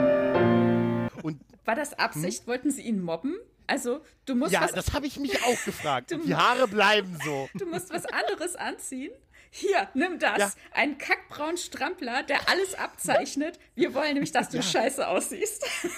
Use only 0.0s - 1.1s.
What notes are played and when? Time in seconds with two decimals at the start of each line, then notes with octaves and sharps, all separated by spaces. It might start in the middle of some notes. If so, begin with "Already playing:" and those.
Already playing: C3 F3 D5 D#5
0.34 A#2 F3 C5